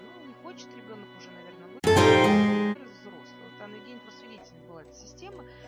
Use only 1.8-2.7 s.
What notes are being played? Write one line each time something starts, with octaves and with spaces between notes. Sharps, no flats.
F#2 A4
A#2 G3 D#4 C5 G5
G#3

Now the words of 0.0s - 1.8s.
Ну, не хочет ребенок уже, наверное,